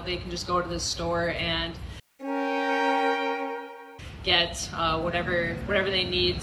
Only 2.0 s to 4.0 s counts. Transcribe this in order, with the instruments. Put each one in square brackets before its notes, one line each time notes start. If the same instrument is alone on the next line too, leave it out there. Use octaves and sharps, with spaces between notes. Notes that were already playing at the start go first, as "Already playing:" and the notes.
[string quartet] C#4 [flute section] A#4 [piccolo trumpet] G5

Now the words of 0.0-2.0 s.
They can just go to the store and